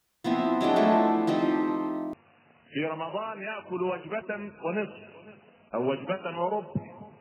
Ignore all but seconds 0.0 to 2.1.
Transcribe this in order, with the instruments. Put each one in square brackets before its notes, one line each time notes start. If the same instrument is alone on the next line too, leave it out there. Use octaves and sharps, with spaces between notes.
[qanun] F3 B3 C4 E4
F#3 G#3 D4 G5
F3 A3 E4
F3 C4 D#4 G4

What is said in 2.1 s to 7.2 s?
في رمضان يأكل وجبة ونصف أو وجبة وربع